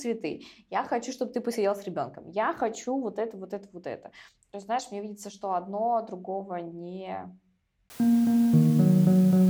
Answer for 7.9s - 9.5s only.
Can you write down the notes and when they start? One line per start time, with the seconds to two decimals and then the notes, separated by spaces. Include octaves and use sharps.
8.00 A#3
8.27 A#3
8.53 D#3
8.79 F#3
9.07 F#3
9.33 F#3